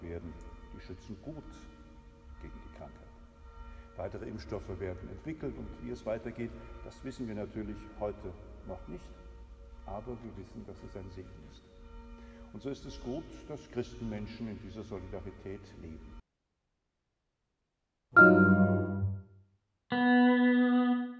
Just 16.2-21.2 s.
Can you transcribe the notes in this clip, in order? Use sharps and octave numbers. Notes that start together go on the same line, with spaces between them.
G2 F#3 D#4 F4 F6
B3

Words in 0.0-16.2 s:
werden, die schützen gut gegen die Krankheit. Weitere Impfstoffe werden entwickelt und wie es weitergeht, das wissen wir natürlich heute noch nicht, aber wir wissen, dass es ein Segen ist. Und so ist es gut, dass Christenmenschen in dieser Solidarität leben.